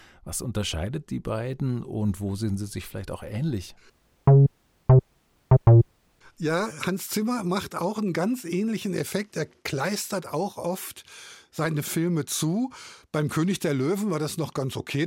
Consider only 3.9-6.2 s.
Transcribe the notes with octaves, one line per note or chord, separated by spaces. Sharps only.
C#3
C3
C3
A#2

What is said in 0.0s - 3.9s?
Was unterscheidet die beiden und wo sind sie sich vielleicht auch ähnlich?